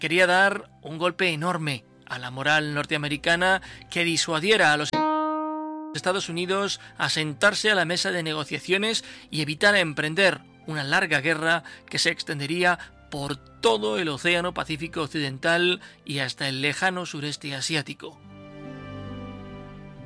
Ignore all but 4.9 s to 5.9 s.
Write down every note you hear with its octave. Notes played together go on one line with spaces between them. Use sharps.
D#4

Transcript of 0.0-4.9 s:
quería dar un golpe enorme a la moral norteamericana que disuadiera a los